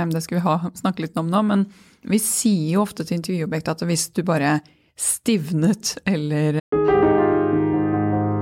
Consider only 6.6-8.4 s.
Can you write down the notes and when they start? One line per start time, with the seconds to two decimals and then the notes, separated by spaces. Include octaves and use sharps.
6.72 D#3 G#4
6.88 G#2 G4
7.02 D#4
7.13 G#2
7.18 F4
7.33 G#2
7.53 D#3
7.72 G#2
7.93 G#2
8.12 G#2